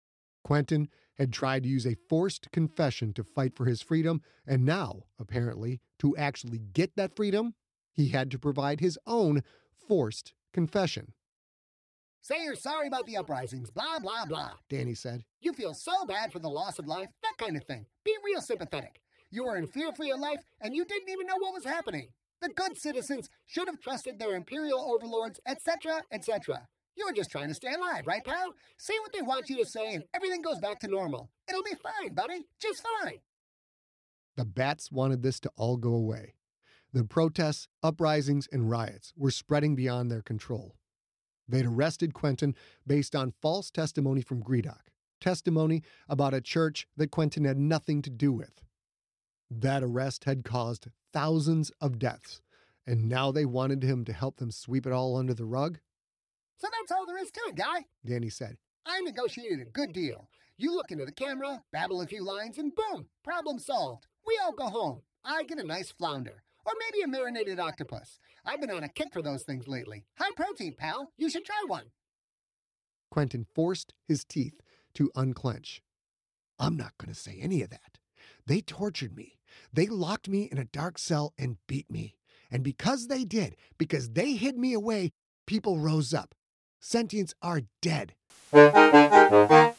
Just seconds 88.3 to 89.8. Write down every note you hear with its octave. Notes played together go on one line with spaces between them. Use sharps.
D3
G#3 D#4 G4 A#4
D3
G#3 D#4 G4 A#4
G#2
D#3 A#3